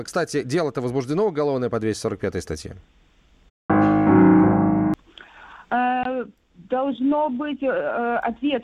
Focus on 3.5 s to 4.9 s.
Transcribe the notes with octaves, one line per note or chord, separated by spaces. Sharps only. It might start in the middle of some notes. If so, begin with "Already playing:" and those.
G#1
G#2 F#3 C#4 F#4
G#1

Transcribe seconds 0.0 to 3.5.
Кстати, дело-то возбуждено уголовное по 245 статье?